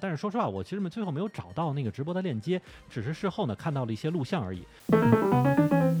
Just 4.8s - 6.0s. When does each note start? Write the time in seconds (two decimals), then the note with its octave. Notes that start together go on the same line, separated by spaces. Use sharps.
4.89 D#3
4.92 E3 A3
5.02 A#3
5.05 A#2
5.12 A3
5.22 G3
5.32 C3 B3
5.44 C#3 C#4
5.57 D#3 D4
5.71 E3 C#4
5.80 C4